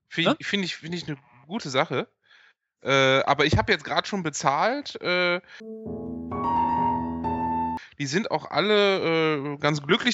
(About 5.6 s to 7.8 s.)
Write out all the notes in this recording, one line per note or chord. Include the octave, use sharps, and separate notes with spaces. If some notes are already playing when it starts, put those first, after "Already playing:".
Already playing: A3
E2
E2 C#6
A#5
A5
A#5
E2
E2 A5